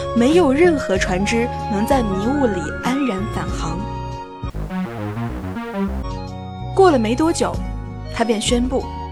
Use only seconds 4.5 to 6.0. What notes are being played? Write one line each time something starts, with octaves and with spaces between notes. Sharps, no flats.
G#1
F#3
A#2
G#2
A#2
B1
F#2
A#3
G3
C2